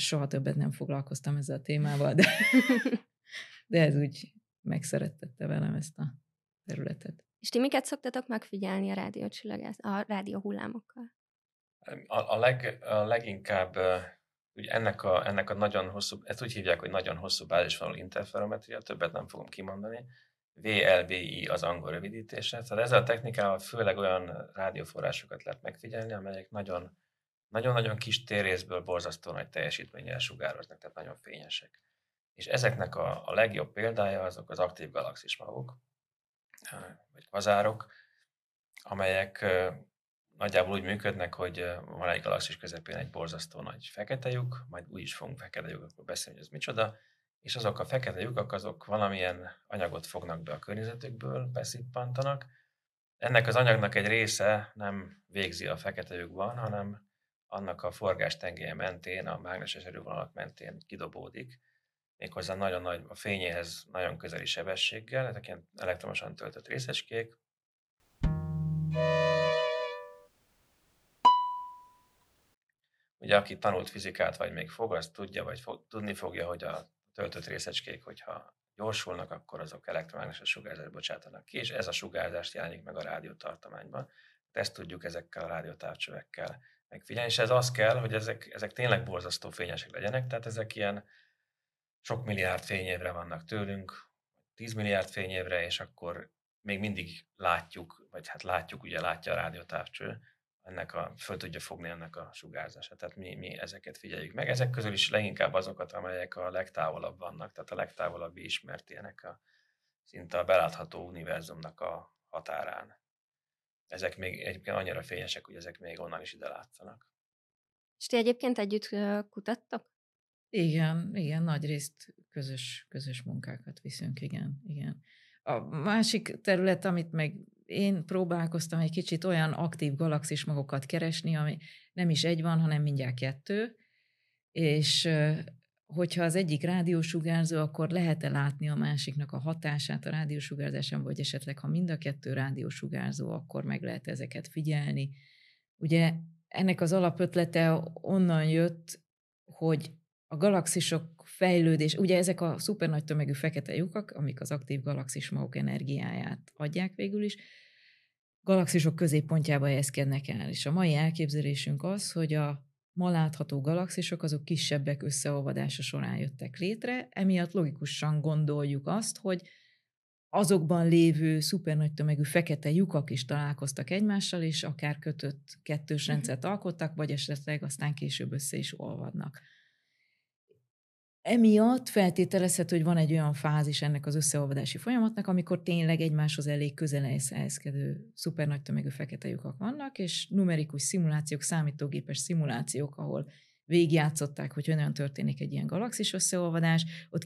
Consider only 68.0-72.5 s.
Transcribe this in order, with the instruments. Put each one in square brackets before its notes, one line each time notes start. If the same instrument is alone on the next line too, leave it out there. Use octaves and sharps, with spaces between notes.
[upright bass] F2 D#3
[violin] B4 D5 [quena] D#5
[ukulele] B5